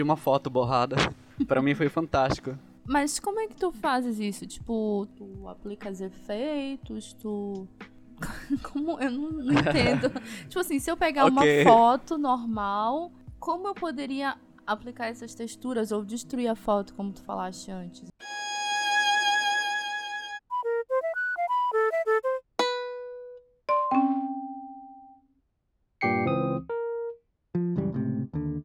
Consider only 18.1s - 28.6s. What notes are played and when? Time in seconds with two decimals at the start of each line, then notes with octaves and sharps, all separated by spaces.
18.26 G#5 G#6
20.51 B5
20.64 A#4
20.90 C5
21.02 E5
21.15 F#6
21.37 F5
21.49 B5
21.73 A4
21.92 E5
22.06 A4
22.24 C5
22.59 B4
23.69 D5 C6
23.91 C4 C#4 G5
26.01 G2 A#2 G4 G5 C7 C#7
26.25 C#2 E3 C4 D#6
26.70 A#4
27.55 F3
27.76 C#2 F#2 E3 G3
27.92 C#2 A2 C3
28.33 D#2 D3